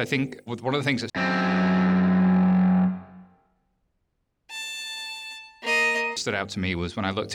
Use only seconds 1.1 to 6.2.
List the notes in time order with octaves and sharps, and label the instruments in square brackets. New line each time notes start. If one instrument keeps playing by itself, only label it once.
[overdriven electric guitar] F#2 C4
[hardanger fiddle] A5
A#3 D#5